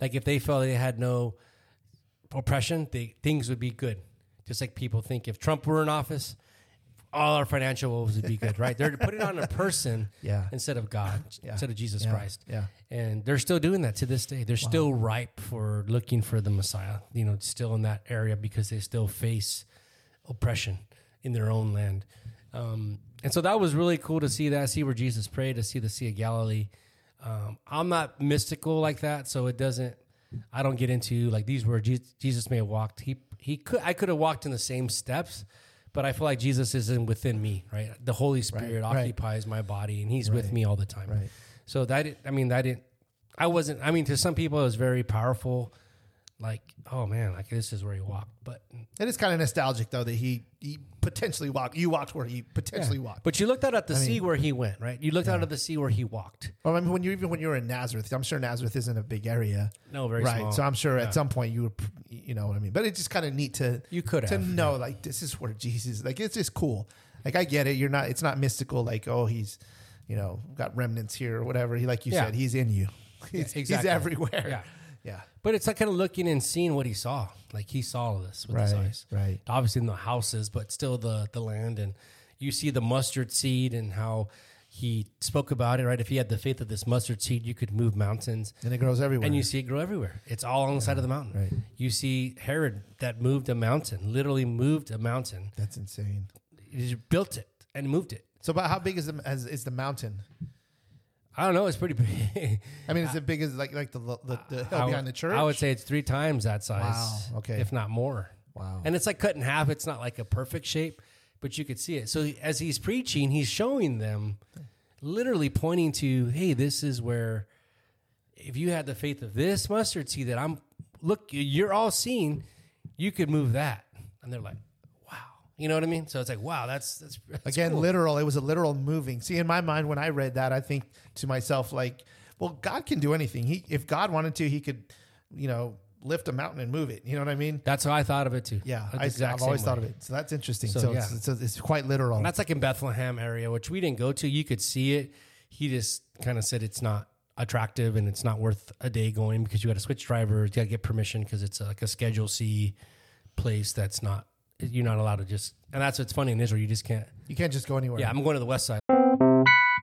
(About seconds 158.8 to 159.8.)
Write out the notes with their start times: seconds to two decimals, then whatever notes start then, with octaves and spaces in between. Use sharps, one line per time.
158.89 B3 C4
159.20 C3
159.46 B5 F#6 B6 C#7